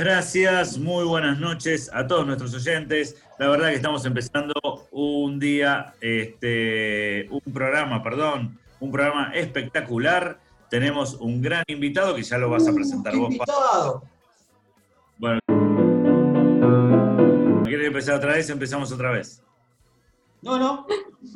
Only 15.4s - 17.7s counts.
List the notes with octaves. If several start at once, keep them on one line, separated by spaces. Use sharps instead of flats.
A2 E3 G#3 D4
F3 B3 D4
D3 F3 B3 D4
F3 B3 D4 F4
B2 B3 F4 B4
G#3 C4 E4
E3 B3 D4 F4 B4
A2 F3 G#3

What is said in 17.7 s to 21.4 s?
¿quieres empezar otra vez? Empezamos otra vez. No, no.